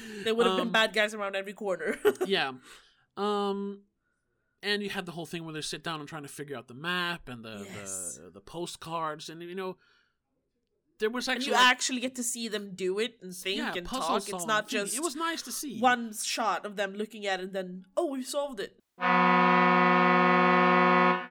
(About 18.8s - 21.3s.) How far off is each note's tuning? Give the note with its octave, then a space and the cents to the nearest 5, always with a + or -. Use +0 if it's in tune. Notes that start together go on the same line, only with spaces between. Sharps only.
F#3 -45 B3 +0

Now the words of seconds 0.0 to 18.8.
There would have Um, been bad guys around every corner. yeah. Um, and you had the whole thing where they sit down and trying to figure out the map and the Yes. the, the postcards, and you know, there was and actually you like, actually get to see them do it and think yeah, and talk. It's not just It was nice to see. one shot of them looking at it and then, oh, we solved it.